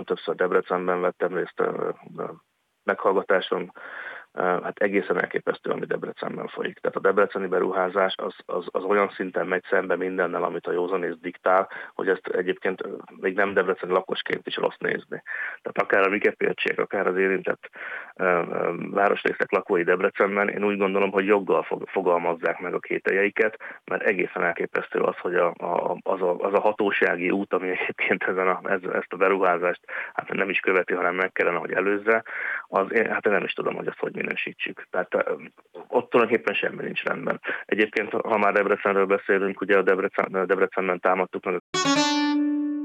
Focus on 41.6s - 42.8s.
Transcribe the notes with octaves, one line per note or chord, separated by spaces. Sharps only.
F#4
C#4
D4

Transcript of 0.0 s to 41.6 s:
többször Debrecenben, vettem részt a meghallgatáson, hát egészen elképesztő, ami Debrecenben folyik. Tehát a debreceni beruházás az, az, az olyan szinten megy szembe mindennel, amit a józanész diktál, hogy ezt egyébként még nem debreceni lakosként is rossz nézni. Tehát akár a Mikepértség, akár az érintett városrészek lakói Debrecenben, én úgy gondolom, hogy joggal fogalmazzák meg a kételjeiket, mert egészen elképesztő az, hogy a, a, az, a, az a hatósági út, ami egyébként ezen a, ez, ezt a beruházást hát nem is követi, hanem meg kellene, hogy előzze, az, hát én nem is tudom, hogy azt hogy minősítsük. Tehát ott tulajdonképpen semmi nincs rendben. Egyébként, ha már Debrecenről beszélünk, ugye a Debrecen, Debrecenben támadtuk meg a